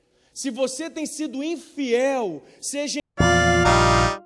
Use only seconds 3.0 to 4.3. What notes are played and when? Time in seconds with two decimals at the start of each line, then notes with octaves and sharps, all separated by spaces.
3.20 E2 A#2 F3 F4 D5 F5
3.65 A#1 G2 G3 D#4